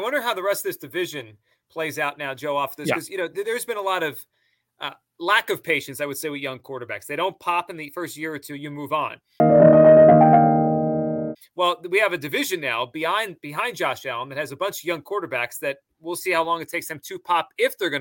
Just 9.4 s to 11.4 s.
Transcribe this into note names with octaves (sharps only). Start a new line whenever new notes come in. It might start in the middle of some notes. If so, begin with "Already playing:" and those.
Already playing: D#3 A#3 D#5 F5
D5
D#3 A#3 D#5
D#5
D#5
D#5
D#3 A#3 F5
G5
F5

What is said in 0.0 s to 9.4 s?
I wonder how the rest of this division plays out now, Joe, off this. Because, yeah. you know, there's been a lot of uh, lack of patience, I would say, with young quarterbacks. They don't pop in the first year or two, you move on.